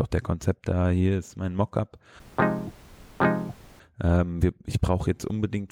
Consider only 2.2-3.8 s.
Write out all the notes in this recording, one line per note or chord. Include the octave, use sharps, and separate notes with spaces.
C3 F3 G#3 D#4
C3 F3 G#3 D#4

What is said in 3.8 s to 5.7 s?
Ähm, wir, ich brauche jetzt unbedingt